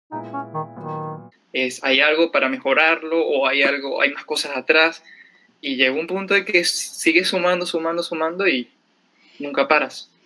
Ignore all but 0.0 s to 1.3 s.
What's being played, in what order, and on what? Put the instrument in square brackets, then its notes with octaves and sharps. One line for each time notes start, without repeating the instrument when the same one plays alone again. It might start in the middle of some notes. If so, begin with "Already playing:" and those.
[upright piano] A#2 G#3 B3 E4 [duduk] D#4
[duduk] C#4
D#3
[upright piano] A#2 F#3 B3 [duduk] D#3